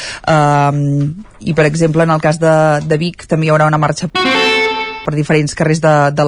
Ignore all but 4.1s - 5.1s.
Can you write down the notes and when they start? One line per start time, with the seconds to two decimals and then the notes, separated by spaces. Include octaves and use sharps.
4.15 F#4
4.25 C4
4.35 A4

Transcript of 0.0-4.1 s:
Eh, i per exemple en el cas de, de Vic també hi haurà una marxa